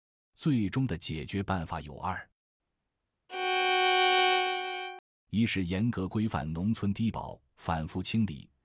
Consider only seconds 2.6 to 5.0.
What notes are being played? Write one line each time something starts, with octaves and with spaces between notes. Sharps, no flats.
F#4 G5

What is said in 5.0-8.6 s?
一是严格规范农村低保，反复清理、